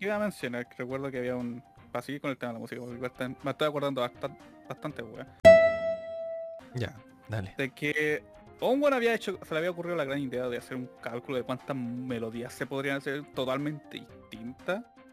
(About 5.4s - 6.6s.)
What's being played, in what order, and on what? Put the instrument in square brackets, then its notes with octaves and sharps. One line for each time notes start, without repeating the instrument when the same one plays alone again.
[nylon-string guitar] E5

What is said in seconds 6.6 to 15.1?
Ya, dale. De que un weón había hecho, se le había ocurrido la gran idea de hacer un cálculo de cuántas melodías se podrían hacer totalmente distintas.